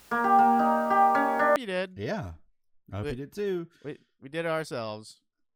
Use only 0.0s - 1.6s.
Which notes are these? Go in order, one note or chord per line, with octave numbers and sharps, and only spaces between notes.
A#3
G4
A#3
D#4
G4
C#4
D4